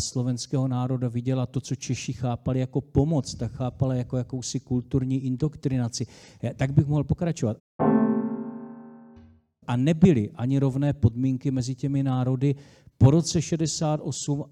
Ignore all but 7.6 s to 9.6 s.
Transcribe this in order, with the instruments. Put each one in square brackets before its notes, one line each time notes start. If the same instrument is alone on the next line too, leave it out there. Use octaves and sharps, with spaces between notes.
[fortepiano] D#2 C3 A3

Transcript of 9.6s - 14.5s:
A nebyly ani rovné podmínky mezi těmi národy po roce 68